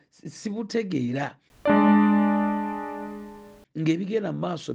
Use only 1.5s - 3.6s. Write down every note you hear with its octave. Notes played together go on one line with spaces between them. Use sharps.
G#3 D4 D5